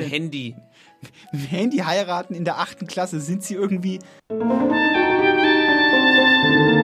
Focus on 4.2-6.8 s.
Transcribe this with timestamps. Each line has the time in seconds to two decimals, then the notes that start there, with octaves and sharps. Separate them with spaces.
4.30 A3
4.40 A#3
4.50 C4
4.60 D4
4.70 D#4 A5
4.94 F#4 G5
5.03 D#4
5.10 F#4
5.19 G4 G5
5.35 G5
5.43 D#4 A5
5.68 D4
5.93 C4
6.18 C4
6.42 D3
6.49 D#3
6.55 D3
6.67 A#3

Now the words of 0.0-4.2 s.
Handy. Mit dem Handy heiraten in der achten Klasse, sind Sie irgendwie,